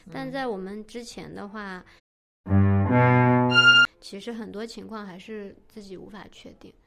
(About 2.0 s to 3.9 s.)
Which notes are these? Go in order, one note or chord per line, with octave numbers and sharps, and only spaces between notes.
G2
B2
F6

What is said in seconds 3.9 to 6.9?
其实很多情况还是自己无法确定。